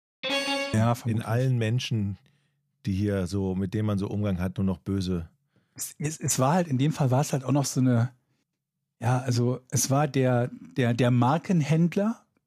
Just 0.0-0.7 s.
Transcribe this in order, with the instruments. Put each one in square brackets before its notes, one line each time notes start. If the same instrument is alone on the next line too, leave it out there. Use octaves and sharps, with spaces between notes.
[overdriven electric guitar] C4
[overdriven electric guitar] C#4 [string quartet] C#5
[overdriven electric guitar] C#4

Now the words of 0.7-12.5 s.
ja, in allen Menschen, die hier so, mit denen man so Umgang hat, nur noch böse. Es, es, es war halt, in dem Fall war es halt auch noch so eine, ja, also es war der, der, der Markenhändler